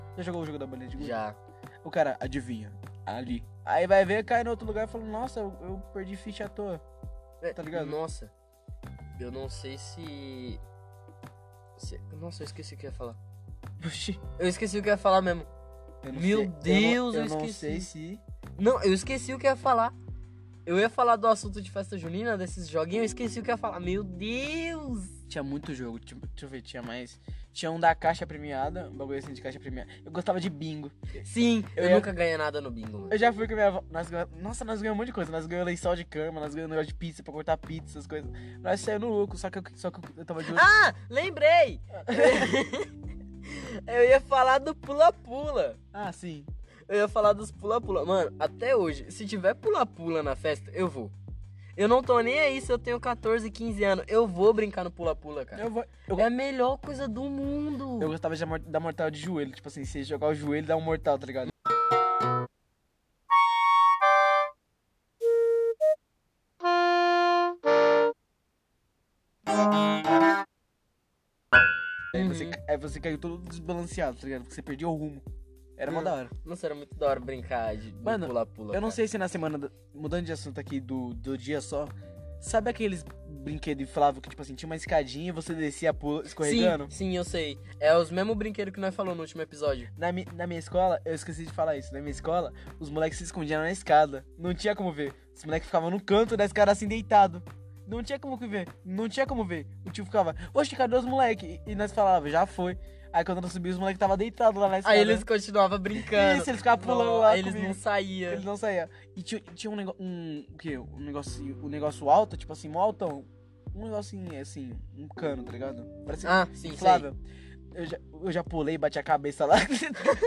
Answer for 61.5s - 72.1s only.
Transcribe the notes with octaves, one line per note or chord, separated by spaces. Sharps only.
D#4 A#4 E6
F#4 A#4 F5
B2 A4
A#5 C#6
D5 G5 C6 D6
A#4
D#5
F4
D4 A#4
G#2 G#3 G4
D#3
A2 D#3 E4
G3
F6 F#6 G#6 D#7 E7